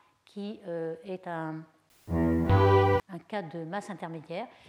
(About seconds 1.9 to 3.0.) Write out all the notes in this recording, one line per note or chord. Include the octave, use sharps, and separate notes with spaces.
E2
G2 G4 B4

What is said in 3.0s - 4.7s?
cas de masse intermédiaire.